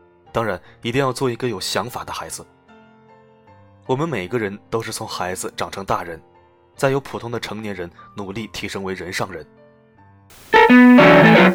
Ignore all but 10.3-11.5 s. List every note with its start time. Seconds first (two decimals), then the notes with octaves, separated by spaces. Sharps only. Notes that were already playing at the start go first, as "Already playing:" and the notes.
10.54 A4 A#4
10.70 B3
10.98 D3 E3 F#3 C#4 C#5 D5
11.21 E3 A3 A4
11.35 F#3 F4 B4 C#5